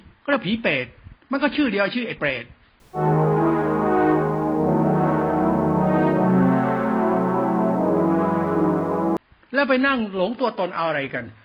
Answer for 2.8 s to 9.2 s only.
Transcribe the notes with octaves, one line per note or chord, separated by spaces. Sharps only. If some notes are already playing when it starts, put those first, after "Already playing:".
D#2 D#3 G#3 F#4 A4
E4 G#4
D#4 F#4
E2 D#3 F#3 A3
D#4 F#4
E4
D#4
C3 F#3 A3
E4
E4
F#2 E3 G#3 D#4
E4
D#4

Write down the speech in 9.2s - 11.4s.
แล้วไปนั่งหลงตัวตนเอาอะไรกัน